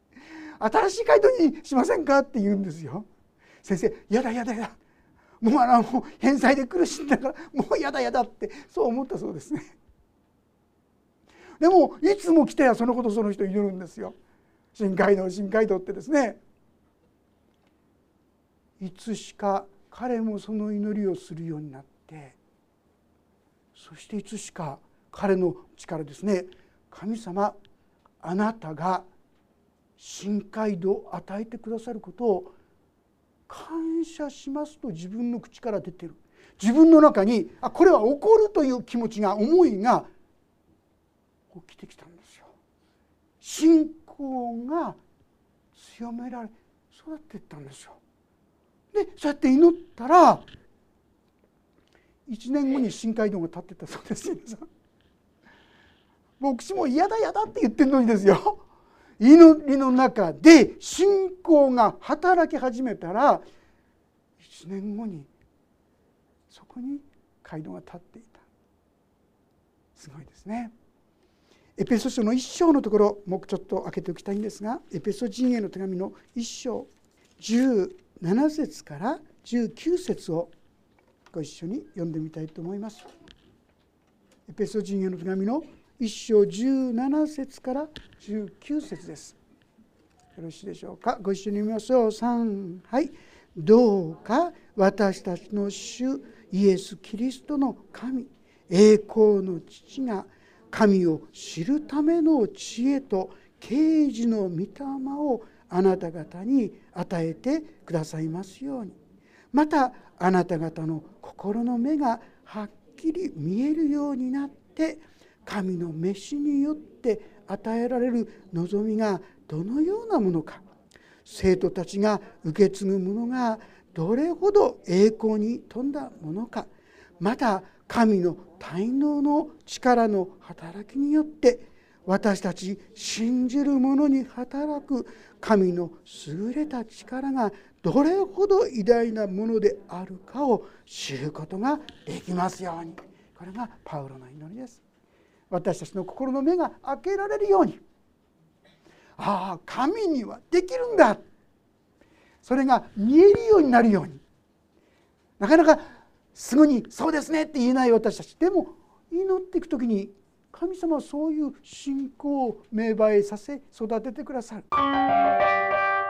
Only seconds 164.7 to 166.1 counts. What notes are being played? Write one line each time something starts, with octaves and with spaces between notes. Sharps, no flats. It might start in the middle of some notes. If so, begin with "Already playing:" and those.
D6
C#4 C#6
G5
G3 F5
D5
G4 D5
G4 D5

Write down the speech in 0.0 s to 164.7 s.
新しい街道にしませんかって言うんですよ。先生やだやだやだ。もうあの返済で苦しんだからもうやだやだってそう思ったそうですね。でもいつも来てやそのことその人祈るんですよ。新街道新街道ってですね。いつしか彼もその祈りをするようになってそしていつしか彼の力ですね。神様あなたが深海度を与えてくださることを感謝しますと自分の口から出てる自分の中にあこれは怒るという気持ちが思いが起きてきたんですよ。信仰が強められそうやっていったんですよ。でそうやって祈ったら 1年後に深海道が立ってたそうです。牧師も嫌だ嫌だって言ってるのにですよ。祈りの中で信仰が働き始めたら 1年後に そこに街道が立っていた。すごいですね。エペソ書の一章のところもうちょっと開けておきたいんですがエペソ人への手紙の一章 17節から19節を ご一緒に読んでみたいと思います。エペソ人への手紙の 1章17節から 19節です。よろしいでしょうか？ご一緒に見ましょう。3はい どうか私たちの主イエス・キリストの神栄光の父が神を知るための知恵と啓示の御霊をあなた方に与えてくださいますようにまたあなた方の心の目がはっきり見えるようになって神の召しによって与えられる望みがどのようなものか。生徒たちが受け継ぐものがどれほど栄光に富んだものか。また神の滞納の力の働きによって私たち信じる者に働く神の優れた力がどれほど偉大なものであるかを知ることができますように。これがパウロの祈りです。私たちの心の目が開けられるように。ああ神にはできるんだ。それが見えるようになるように。なかなかすぐに「そうですね」って言えない私たち。でも祈っていく時に神様はそういう信仰を芽生えさせ育ててくださる。